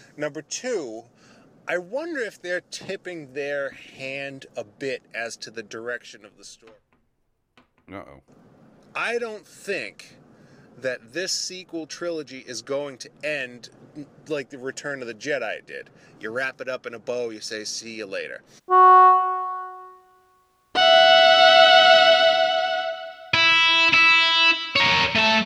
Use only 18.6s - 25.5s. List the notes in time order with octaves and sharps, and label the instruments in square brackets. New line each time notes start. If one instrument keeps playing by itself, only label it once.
[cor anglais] F#4
[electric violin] E5 F#5
[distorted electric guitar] E4
E4
A#4 C#5
A3 A5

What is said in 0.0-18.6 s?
Number two, I wonder if they're tipping their hand a bit as to the direction of the story. Uh-oh. I don't think that this sequel trilogy is going to end like the Return of the Jedi did. You wrap it up in a bow, you say, see you later.